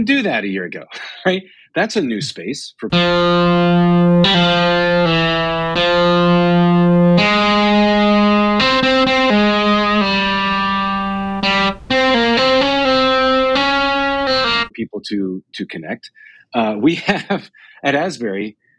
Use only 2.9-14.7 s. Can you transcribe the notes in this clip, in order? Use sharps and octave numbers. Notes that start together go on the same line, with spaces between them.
F3
G3
F3
E3
F3
G#3
C4
C4
C4
G#3
G3
G3
C4
A#3
C4
C#4
C4
C#4
C4
A#3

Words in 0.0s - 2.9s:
do that a year ago, right? That's a new space for